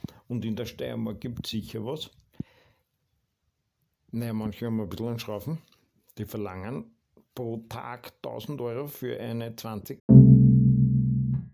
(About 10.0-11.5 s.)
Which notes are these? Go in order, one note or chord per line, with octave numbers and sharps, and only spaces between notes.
C#2 C3 G3 A3